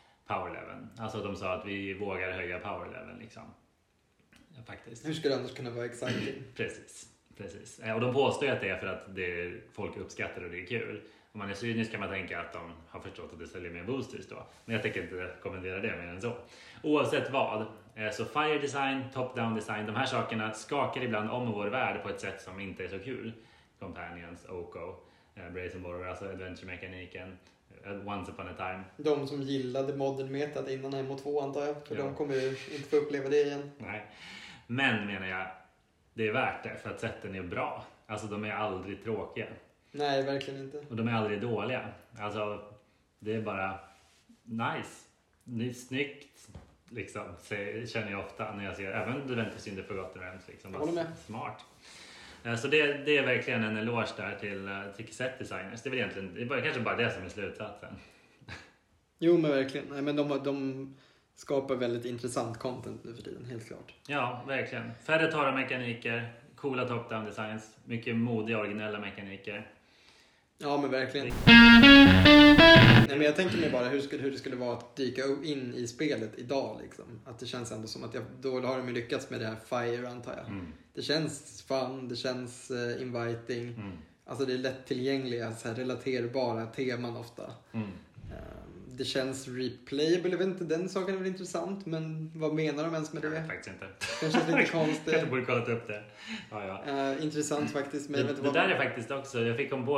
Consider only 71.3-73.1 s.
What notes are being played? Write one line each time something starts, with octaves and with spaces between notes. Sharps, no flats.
A#3
C#4
F#2
D4
E4 E5
B1 A2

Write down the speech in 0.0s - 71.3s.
power leveln. Alltså de sa att vi vågar höja power leveln liksom. Faktiskt. Hur ska det annars kunna vara exciting? Precis. Precis. Eh, Och de påstår ju att det är för att det, folk uppskattar och det är kul. Om man är cynisk kan man tänka att de har förstått att det säljer mer boosters då. Men jag tänker inte kommentera det mer än så. Oavsett vad, så fire design, top-down design, de här sakerna skakar ibland om vår värld på ett sätt som inte är så kul. Companions, Oko, eh, Brazen Borrower, alltså adventure-mekaniken, eh, Once upon a time. De som gillade modern metat innan MO2 antar jag, för Ja. de kommer ju inte få uppleva det igen. Nej. Men menar jag, det är värt det för att sätten är bra. Alltså de är aldrig tråkiga. Nej, verkligen inte. Och de är aldrig dåliga. Alltså, det är bara nice. Det är snyggt, liksom, känner jag ofta när jag ser även Juventus in the Forgotten Realms. Liksom, med. Smart. Eh, Så det, det är verkligen en eloge där till, eh, till set designers. Det är väl egentligen, det är kanske bara det som är slutsatsen. Jo, men verkligen. Nej, men de, de skapar väldigt intressant content nu för tiden, helt klart. Ja, verkligen. Färre torra mekaniker, coola top-down designs, mycket modiga originella mekaniker. Ja, men verkligen.